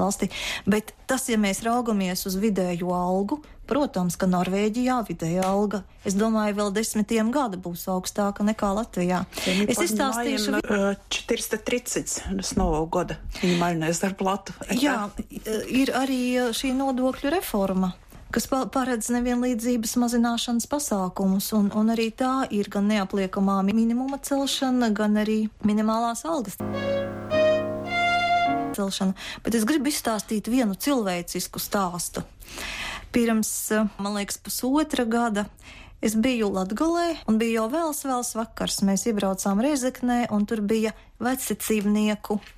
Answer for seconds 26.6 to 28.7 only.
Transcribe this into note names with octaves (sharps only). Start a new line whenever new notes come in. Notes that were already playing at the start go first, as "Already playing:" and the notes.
Already playing: G#1 G#2 F3 G#3
C#5
G#2 D#3 C#4 F4 D#5
F5
D#3 A#3 C#4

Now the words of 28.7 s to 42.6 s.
celšana. Bet es gribu izstāstīt vienu cilvēcisku stāstu. Pirms, man liekas, pusotra gada Es biju Latgolē, un bija jau vēls, vēls vakars. Mēs iebraucām Rezeknē, un tur bija vecicībnieku